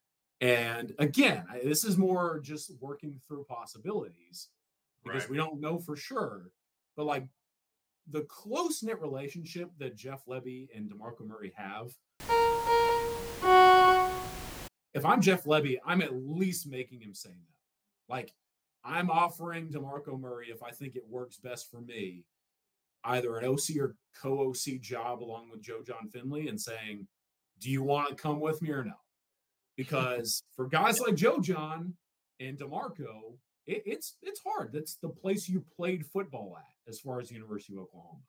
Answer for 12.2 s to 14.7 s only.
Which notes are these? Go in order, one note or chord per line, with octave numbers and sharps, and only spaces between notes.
A#4
A#4
F#4